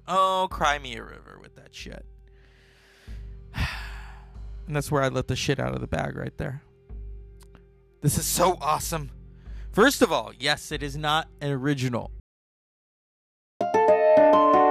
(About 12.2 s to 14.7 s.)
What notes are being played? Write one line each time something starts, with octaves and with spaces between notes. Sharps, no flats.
F5
A4
D#5
D4
C6
F#4